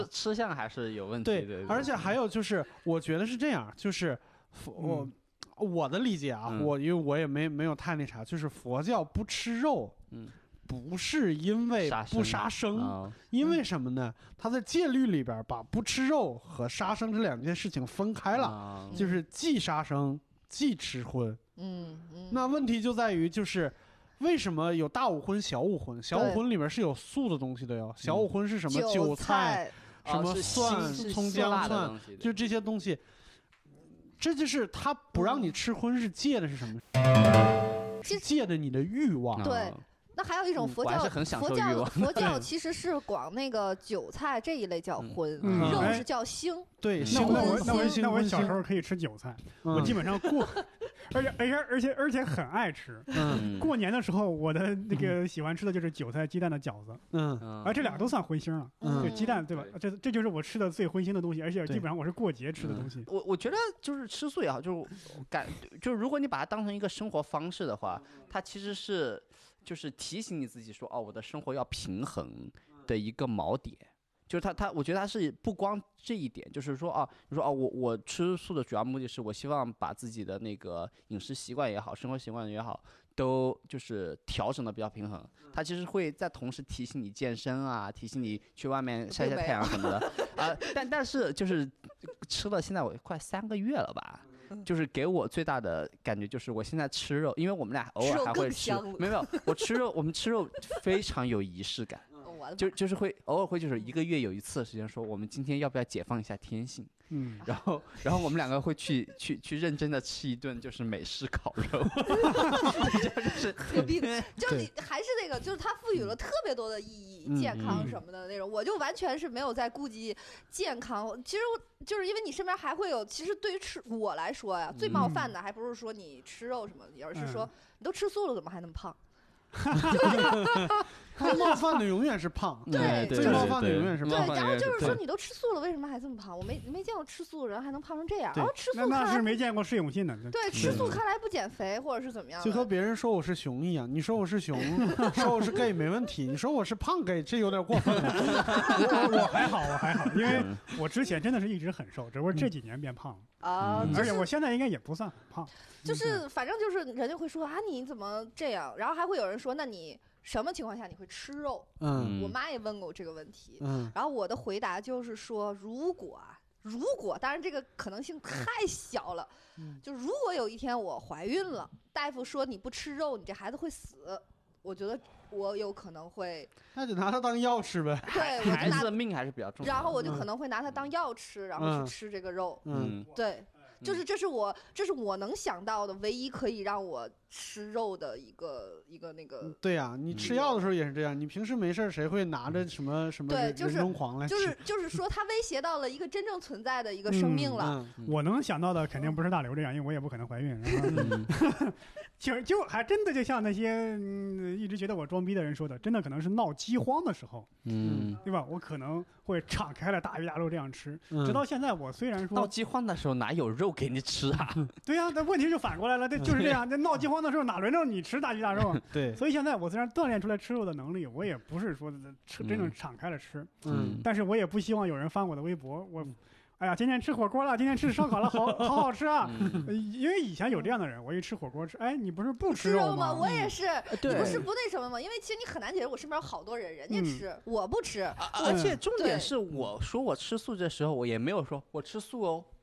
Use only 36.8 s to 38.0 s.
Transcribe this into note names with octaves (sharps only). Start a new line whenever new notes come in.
C3
C3
A2
G2
A2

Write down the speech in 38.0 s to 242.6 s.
是戒的你的欲望。对。那还有一种佛教，佛教 佛教其实是广那个韭菜这一类叫荤，肉是叫腥。对，那我那我那我小时候可以吃韭菜，我基本上过，而且而且而且而且很爱吃。过年的时候，我的那个喜欢吃的就是韭菜鸡蛋的饺子。嗯，而这俩都算荤腥了。对，鸡蛋对吧？这这就是我吃的最荤腥的东西，而且基本上我是过节吃的东西。我我觉得就是吃素也好，就是感就是如果你把它当成一个生活方式的话，它其实是。就是提醒你自己说，哦，我的生活要平衡的一个锚点，就是他他，我觉得他是不光这一点，就是说啊，你说哦，我我吃素的主要目的是我希望把自己的那个饮食习惯也好，生活习惯也好，都就是调整的比较平衡。他其实会在同时提醒你健身啊，提醒你去外面晒晒太阳什么的啊。但但是就是吃了，现在我快三个月了吧。就是给我最大的感觉就是我现在吃肉，因为我们俩偶尔还会吃，没有没有，我吃肉，我们吃肉非常有仪式感，就就是会偶尔会就是一个月有一次的时间说我们今天要不要解放一下天性。嗯，然后，然后我们两个会去去去认真的吃一顿，就是美式烤肉，就是 何必？就你还是那个，就是它赋予了特别多的意义，健康什么的那种，我就完全是没有在顾及健康。其实就是因为你身边还会有，其实对于吃我来说呀，最冒犯的还不是说你吃肉什么，而是说你都吃素了，怎么还那么胖？最冒犯的永远是胖，对，最冒犯的永远是胖。对，然后就是说，你都吃素了，为什么还这么胖？我没没见过吃素的人还能胖成这样。然后吃素，那是没见过释永信的。对，吃素看来不减肥或者是怎么样？就和别人说我是熊一样，你说我是熊，说我是 gay 没问题，你说我是胖 gay，这有点过分。我我还好，我还好，因为我之前真的是一直很瘦，只不过这几年变胖了。啊，而且我现在应该也不算很胖，就是反正就是人家会说啊你怎么这样，然后还会有人说那你什么情况下你会吃肉？嗯，我妈也问过我这个问题，嗯，然后我的回答就是说如果啊如果，当然这个可能性太小了，嗯就如果有一天我怀孕了，大夫说你不吃肉，你这孩子会死。我觉得我有可能会，那就拿它当药吃呗。对， 孩子的命还是比较重要。然后我就可能会拿它当药吃，然后去吃这个肉。嗯，对。就是这是我这是我能想到的唯一可以让我吃肉的一个一个那个。对呀，你吃药的时候也是这样。你平时没事谁会拿着什么什么人中狂来吃？就是就是说，它威胁到了一个真正存在的一个生命了。我能想到的肯定不是大刘这样，因为我也不可能怀孕。其实就还真的就像那些一直觉得我装逼的人说的，真的可能是闹饥荒的时候，嗯，对吧？我可能会敞开了大鱼大肉这样吃。直到现在，我虽然说闹饥荒的时候哪有肉？给你吃啊？对呀，那问题就反过来了， 这就是这样。那闹饥荒的时候，哪轮到你吃大鱼大肉啊？对，所以现在我虽然锻炼出来吃肉的能力，我也不是说吃真正敞开了吃，嗯，但是我也不希望有人翻我的微博，我。哎呀，今天吃火锅了，今天吃烧烤了，好 好好吃啊！因为以前有这样的人，我一吃火锅吃，哎，你不是不吃肉吗？我也是，你不是不那什么吗？因为其实你很难解释，我身边有好多人，人家吃，我不吃。而且重点是，我说我吃素的时候，我也没有说我吃素哦。